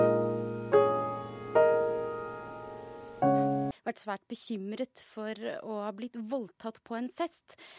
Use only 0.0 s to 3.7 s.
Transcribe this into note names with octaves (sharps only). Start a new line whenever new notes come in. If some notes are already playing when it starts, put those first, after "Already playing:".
Already playing: A#2 G#3 D#4 A#4 D#5
G#4 C#5
A#4 D#5
C#3 G#3 C#4 C#5 F#5